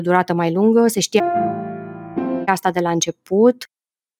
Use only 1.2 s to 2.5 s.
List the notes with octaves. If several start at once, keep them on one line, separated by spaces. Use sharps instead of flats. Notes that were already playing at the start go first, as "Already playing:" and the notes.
Already playing: F4
A2 E3 G3
F3 C4 E4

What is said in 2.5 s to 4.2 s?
asta de la început